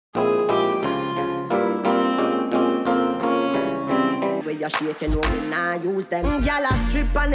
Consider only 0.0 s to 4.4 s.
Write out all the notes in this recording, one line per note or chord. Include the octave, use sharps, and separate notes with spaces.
A#1 A#2 G#3 C4 E4 G#4
A#1 A#2 G#3 C4 E4 G4
C#2 C#3 F3 F4
C#2 C#3 F3
G2 G3 A#3 E4 F4
G2 G3 A#3 C4 F4
A#2 G#3 C#4 G4
A#2 G#3 C4 C#4 G4
F2 C#3 F3 A#3 C4 F4
F2 C#3 F3 A#3 C#4 F4
C#2 C#3 E3 G3
C#2 C#3 E3 G3 C4
E3 G3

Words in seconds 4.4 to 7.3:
where you shake, you know me nah use them Gyal a strip and